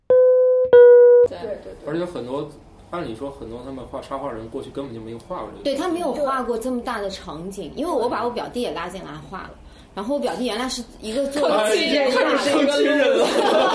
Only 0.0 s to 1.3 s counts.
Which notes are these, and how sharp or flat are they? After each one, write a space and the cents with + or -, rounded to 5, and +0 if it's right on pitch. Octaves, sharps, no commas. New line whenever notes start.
B4 +45
B4 -30